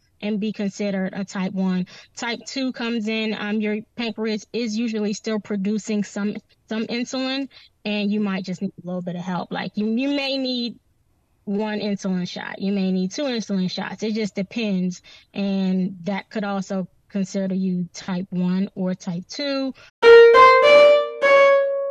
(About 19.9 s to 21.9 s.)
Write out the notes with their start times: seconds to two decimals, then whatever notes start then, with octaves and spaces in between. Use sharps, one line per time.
20.03 A#4
20.34 C5
20.63 D5
21.23 C#5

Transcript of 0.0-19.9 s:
and be considered a type 1. Type 2 comes in, um, your pancreas is usually still producing some, some insulin and you might just need a little bit of help. Like you, you may need one insulin shot. You may need two insulin shots. It just depends. And that could also consider you type 1 or type 2.